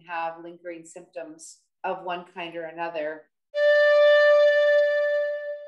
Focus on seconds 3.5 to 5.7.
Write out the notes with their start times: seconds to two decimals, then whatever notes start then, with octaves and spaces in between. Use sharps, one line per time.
3.54 D5